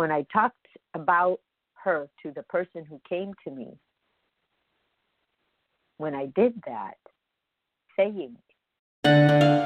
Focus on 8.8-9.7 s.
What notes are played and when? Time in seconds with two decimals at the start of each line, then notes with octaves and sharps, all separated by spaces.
9.04 D3 F#5
9.29 D3
9.41 F5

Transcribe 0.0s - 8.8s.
when I talked about her to the person who came to me. When I did that, saying,